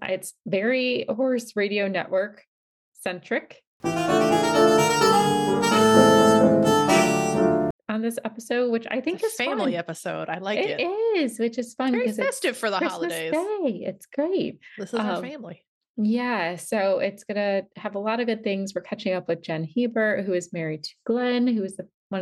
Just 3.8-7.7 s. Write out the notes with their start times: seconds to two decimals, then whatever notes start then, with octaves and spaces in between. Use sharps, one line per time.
3.84 E3 G4
3.96 F4
4.08 A3 D4 F4 F#4
4.20 G4
4.31 E3 G#4
4.43 A#4
4.54 A3 D4 F4 A4
4.67 A4
4.78 D3 A#4
4.89 A#4
5.01 G3 A#3 A4
5.12 G#4
5.24 D3
5.48 G3 A#3
5.62 A#4
5.71 A2 A4
5.94 E3 G#3 C4
6.18 A2
6.41 E3 G#3 C4
6.65 D3 A4
6.88 F#3 A3 A#3 D4 E4 F4 G4
7.11 D3
7.35 F#3 A3 D4 F4